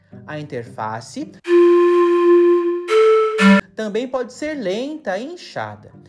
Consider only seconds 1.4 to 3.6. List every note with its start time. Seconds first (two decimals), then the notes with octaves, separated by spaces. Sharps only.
1.46 F4
2.89 A4
3.39 G3